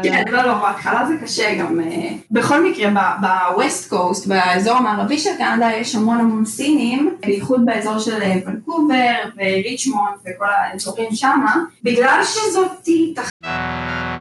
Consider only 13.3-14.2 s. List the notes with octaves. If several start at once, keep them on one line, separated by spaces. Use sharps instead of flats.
E2 B2 F#3 E5
F5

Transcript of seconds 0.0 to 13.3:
כן, לא, לא, בהתחלה זה קשה גם. בכל מקרה, ב-West Coast, באזור המערבי של קנדה, יש המון המון סינים, בייחוד באזור של ונקובר וריצ'מונד וכל האזורים שמה, בגלל שזאת